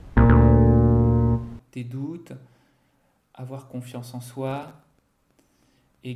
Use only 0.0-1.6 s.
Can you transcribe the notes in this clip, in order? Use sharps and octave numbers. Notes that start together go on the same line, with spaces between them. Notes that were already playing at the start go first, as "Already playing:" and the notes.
C2 A#2
D2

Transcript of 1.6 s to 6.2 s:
des doutes, avoir confiance en soi et